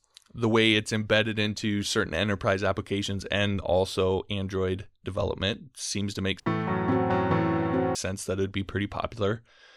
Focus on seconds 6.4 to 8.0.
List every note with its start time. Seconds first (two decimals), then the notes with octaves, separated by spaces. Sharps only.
6.46 A2 E3 A3
6.67 F#2 F#3
6.88 A2 A3 C4 F#4
7.10 F#2 F#3
7.30 A2 E3 A3
7.73 C4 F#4